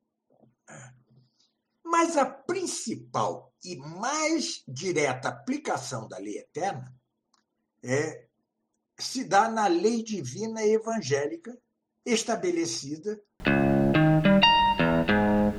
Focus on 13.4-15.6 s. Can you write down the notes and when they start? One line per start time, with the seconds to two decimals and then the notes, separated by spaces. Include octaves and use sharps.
13.47 C#2
13.95 D#3
14.25 G3
14.43 A#5
14.79 E2
15.09 G#2